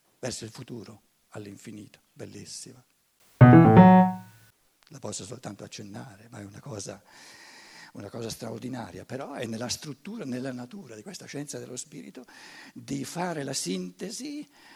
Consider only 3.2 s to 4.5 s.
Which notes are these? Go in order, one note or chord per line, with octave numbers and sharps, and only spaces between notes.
B2
E3
A2
F#3